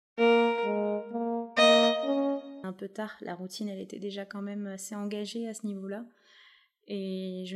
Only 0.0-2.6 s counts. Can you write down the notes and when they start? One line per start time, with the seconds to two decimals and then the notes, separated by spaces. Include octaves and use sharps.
0.19 A#3 A#4
0.65 G#3
1.12 A#3
1.57 A#3 D#5
2.04 C#4